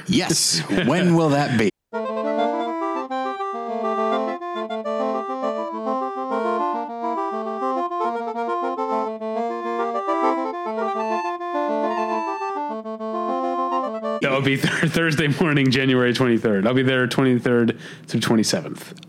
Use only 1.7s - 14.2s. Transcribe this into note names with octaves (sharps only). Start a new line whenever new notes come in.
A3 A#4
C5
A3
C5
D4 E5
A#3 F5
E4
F5
E4
G4
C4 A5
C4 G5
G4
G4
A#3
A3
G4
A3
C4 F5
F4 E5
F4
A3 F5
A3 F5
A3 D5
C4
G4
C4
A3 D5
E4
A3
C4
G4
C4
A3 A#4
F4
D4
A#3
A#3
E4
G4
A3
G4
C4
F4
F4
A4
A#3 A#4
A#4
A#3
A4
A#3 A#4
F4 A#4
C4 A#4
C4 A4
A3
A3
A3
A#3
F4
A#3
G4 A#4
G4 D5
E4 D5
C4 A4
C4
A4
F4
A3 A4
A#4
G4
G5
A3 A5
F4
F4
F4
D4
A3
F4
A#5
A3 A5
E4
G4
G4
D4
A3
A3
A3
F4
C4
F4
C4
C4 A#5
D5
A3
E5
A3 D5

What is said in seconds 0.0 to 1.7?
Yes. when will that be?